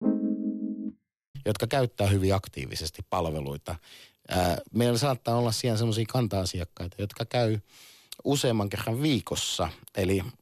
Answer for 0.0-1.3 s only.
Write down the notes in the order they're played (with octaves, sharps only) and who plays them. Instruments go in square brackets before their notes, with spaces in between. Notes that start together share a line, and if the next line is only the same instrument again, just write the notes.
[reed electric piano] G#3 A3 C4 D#4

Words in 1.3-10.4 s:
jotka käyttää hyvin aktiivisesti palveluita meillä saattaa olla siellä sellaisia kanta-asiakkaita, jotka käy useamman kerran viikossa, eli